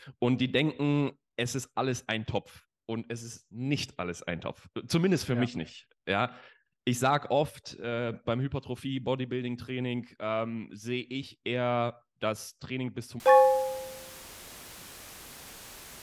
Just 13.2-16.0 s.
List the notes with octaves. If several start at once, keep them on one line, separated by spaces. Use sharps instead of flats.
C5 G#5 C#6 A6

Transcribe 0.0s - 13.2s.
Und die denken, es ist alles ein Topf. Und es ist nicht alles ein Topf. Zumindest für ja. mich nicht. Ja. Ich sage oft, äh, beim Hypertrophie, Bodybuilding-Training ähm, sehe ich eher das Training bis zum